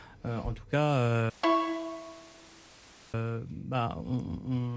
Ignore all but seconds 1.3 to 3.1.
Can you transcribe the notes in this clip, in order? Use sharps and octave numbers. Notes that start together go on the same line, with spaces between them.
E4 C#6